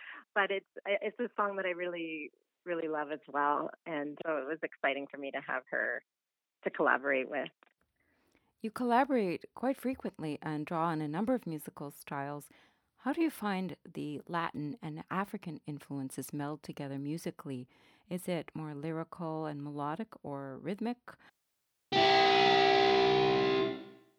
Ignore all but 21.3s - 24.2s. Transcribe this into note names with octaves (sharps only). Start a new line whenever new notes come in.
E4 G4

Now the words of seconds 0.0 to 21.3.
but it's it's a song that I really really love as well, and so it was exciting for me to have her to collaborate with. You collaborate quite frequently and draw on a number of musical styles. How do you find the Latin and African influences meld together musically? Is it more lyrical and melodic or rhythmic?